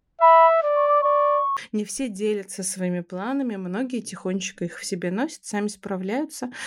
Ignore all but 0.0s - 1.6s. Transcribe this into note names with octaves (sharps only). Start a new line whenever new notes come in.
E5 B5
D5
C#6
D6
D5 C#6